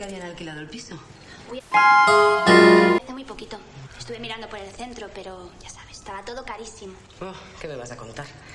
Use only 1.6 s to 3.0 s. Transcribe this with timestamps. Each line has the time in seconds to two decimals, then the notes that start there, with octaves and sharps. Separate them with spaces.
1.74 G#5 C6 F6 C7
2.07 G#4 E5 F5
2.47 F#2 G3 G#3 F4 A6 A#6 C7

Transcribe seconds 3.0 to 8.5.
hace muy poquito. Estuve mirando por el centro, pero ya sabes. Estaba todo carísimo. Oh, ¿Qué me vas a contar?